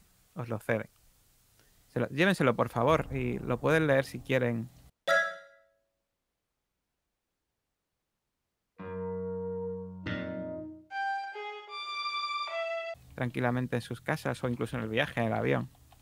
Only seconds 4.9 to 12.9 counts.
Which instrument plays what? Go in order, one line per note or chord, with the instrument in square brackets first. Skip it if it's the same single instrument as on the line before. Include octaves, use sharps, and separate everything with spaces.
[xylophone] C#5 E5 E6 F6 G#6 B6
[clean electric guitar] F#2 [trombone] A#4
[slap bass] F2 A#2 [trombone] D#4
[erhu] G5
G#4
D6
E5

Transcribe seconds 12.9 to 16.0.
tranquilamente en sus casas o incluso en el viaje, en el avión.